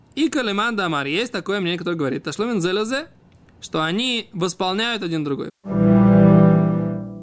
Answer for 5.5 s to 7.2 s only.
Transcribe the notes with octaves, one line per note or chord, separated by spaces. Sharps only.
A#1 E3 G3